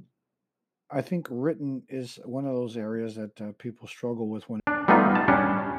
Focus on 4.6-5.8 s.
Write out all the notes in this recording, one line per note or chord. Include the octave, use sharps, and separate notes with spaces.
D4
G3 A3 B3 D#4 F4
A5
G3 C#4 D4